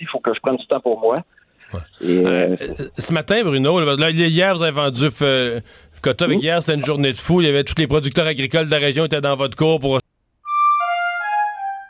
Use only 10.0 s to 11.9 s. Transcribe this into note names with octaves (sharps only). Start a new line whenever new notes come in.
D6
F5
G#5
G5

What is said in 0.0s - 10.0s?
Il faut que je prenne du temps pour moi. Et, euh, Ce matin, Bruno, là, hier, vous avez vendu euh, quota avec hier, c'était une journée de fou. Il y avait tous les producteurs agricoles de la région étaient dans votre cour pour